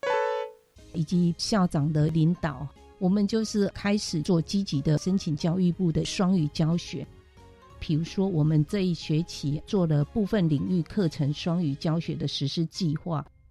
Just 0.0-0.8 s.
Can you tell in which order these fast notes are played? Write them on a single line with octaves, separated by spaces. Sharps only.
C#5 B4 A5 A4